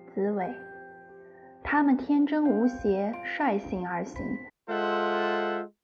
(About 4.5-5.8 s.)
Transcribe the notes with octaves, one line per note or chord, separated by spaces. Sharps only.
G#3 F4 A4 C5 E5 F#5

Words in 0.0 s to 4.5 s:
滋味。他们天真无邪，率性而行，